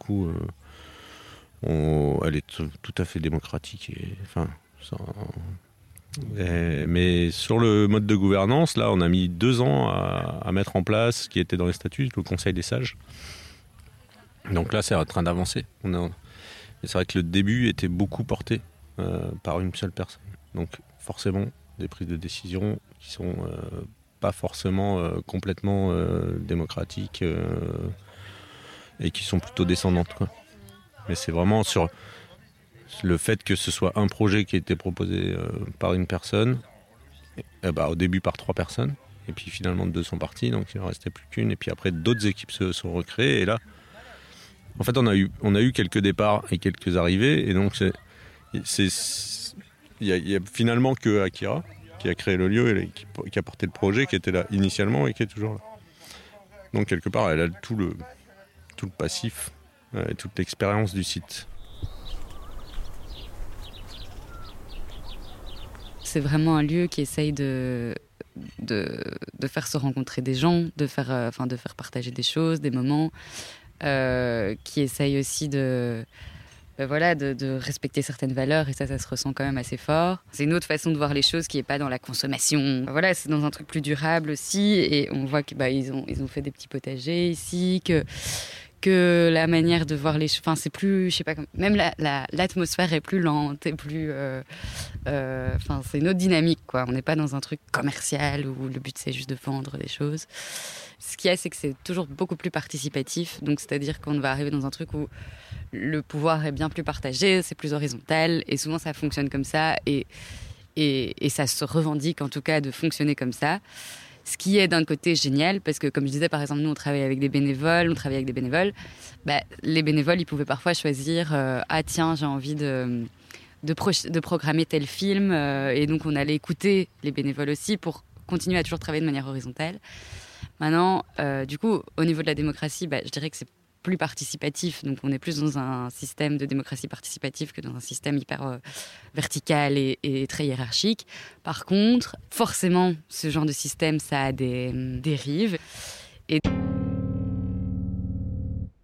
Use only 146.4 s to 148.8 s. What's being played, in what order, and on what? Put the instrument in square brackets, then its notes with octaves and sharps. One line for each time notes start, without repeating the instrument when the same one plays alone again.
[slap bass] D1 F#2 C4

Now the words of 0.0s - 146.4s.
coup, elle est tout à fait démocratique. Et- mais sur le mode de gouvernance, là, on a mis deux ans à, mettre en place ce qui était dans les statuts, le Conseil des sages. Donc là, c'est en train d'avancer. C'est vrai que le début était beaucoup porté euh, par une seule personne. Donc forcément, des prises de décision qui sont euh, pas forcément euh, complètement euh, démocratiques euh, et qui sont plutôt descendantes. Mais c'est vraiment sur le fait que ce soit un projet qui a été proposé euh, par une personne, et, bah, au début par trois personnes, et puis finalement deux sont partis, donc il en restait plus qu'une, et puis après d'autres équipes se sont recréées, et là, en fait, on a eu, on a eu quelques départs et quelques arrivées, et donc c'est, il y, a- finalement que Akira qui a créé le lieu et qui, qui a porté le projet, qui était là initialement et qui est toujours là. Donc quelque part, elle a tout le, tout le passif et toute l'expérience du site. C'est vraiment un lieu qui essaye de, de, faire se rencontrer des gens, de faire, euh, de faire partager des choses, des moments, euh, qui essaye aussi de, ben voilà, de, respecter certaines valeurs, et ça, ça se ressent quand même assez fort. C'est une autre façon de voir les choses qui n'est pas dans la consommation. Voilà, c'est dans un truc plus durable aussi, et on voit qu'ils bah, ils ont, ils ont fait des petits potagers ici, que que la manière de voir les choses, enfin c'est plus, je sais pas, même la- la- l'atmosphère est plus lente, et plus, euh, euh, enfin c'est une autre dynamique quoi. On n'est pas dans un truc commercial où le but c'est juste de vendre des choses. Ce qu'il y a, c'est que c'est toujours beaucoup plus participatif, donc c'est-à-dire qu'on va arriver dans un truc où le pouvoir est bien plus partagé, c'est plus horizontal, et souvent ça fonctionne comme ça, et, et ça se revendique en tout cas de fonctionner comme ça. Ce qui est d'un côté génial, parce que comme je disais, par exemple, nous on travaille avec des bénévoles, on travaille avec des bénévoles. Bah, les bénévoles, ils pouvaient parfois choisir euh, ah tiens, j'ai envie de de, pro- de programmer tel film, euh, et donc on allait écouter les bénévoles aussi pour continuer à toujours travailler de manière horizontale. Maintenant, euh, du coup, au niveau de la démocratie, bah, je dirais que c'est plus participatif. Donc, on est plus dans un système de démocratie participative que dans un système hyper euh, vertical et, très hiérarchique. Par contre, forcément, ce genre de système, ça a des hum, dérives. Et